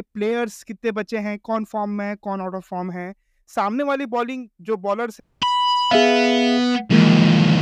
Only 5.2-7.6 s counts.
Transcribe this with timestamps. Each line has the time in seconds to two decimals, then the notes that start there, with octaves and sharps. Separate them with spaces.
5.43 B5
5.91 B3 G#4 E5 F5
6.90 D#2 E3 F3 G#3 A#3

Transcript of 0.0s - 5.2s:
प्लेयर्स कितने बचे हैं, कौन फॉर्म में है, कौन आउट ऑफ़ फॉर्म है। सामने वाली बॉलिंग जो बॉलर्स